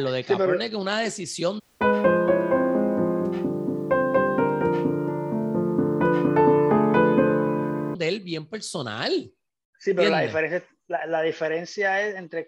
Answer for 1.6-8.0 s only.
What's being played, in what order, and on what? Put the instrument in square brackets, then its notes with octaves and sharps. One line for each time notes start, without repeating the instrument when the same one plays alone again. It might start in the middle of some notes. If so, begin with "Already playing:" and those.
[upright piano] G#3 [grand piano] B4
[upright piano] F3 [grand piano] C5
[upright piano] E4 [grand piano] C#5
[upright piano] C4 [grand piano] C5
[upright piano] G#3
F3
G3
D3
D3
[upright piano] C4 [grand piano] C5
[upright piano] G3 [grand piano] C5
[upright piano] D3 [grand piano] A#4
[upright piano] F3 [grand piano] A#4
[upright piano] D3
D4
A3
F3
D3
[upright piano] F3 [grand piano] B4
[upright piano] D3
[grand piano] A4
[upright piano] D3
[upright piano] A3 [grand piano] G#4
[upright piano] F3 [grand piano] B4
[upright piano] D3 [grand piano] C5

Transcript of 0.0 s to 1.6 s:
lo de Kaepernick es una decisión